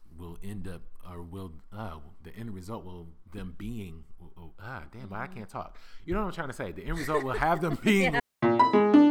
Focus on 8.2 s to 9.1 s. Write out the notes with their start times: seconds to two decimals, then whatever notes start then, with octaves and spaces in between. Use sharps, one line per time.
8.42 A#2
8.59 B5
8.73 G#3
8.94 D4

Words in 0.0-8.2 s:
will end up or will uh the end result will them being oh, ah damn I can't talk you know what I'm trying to say the end result will have them being Yeah.